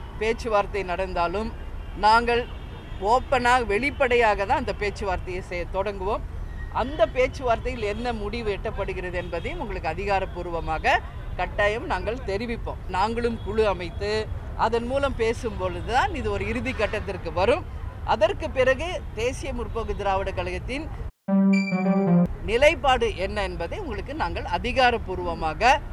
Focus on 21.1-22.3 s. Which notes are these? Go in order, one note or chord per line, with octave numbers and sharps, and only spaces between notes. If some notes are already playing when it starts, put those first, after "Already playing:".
G3
D7
F#3
G3
F3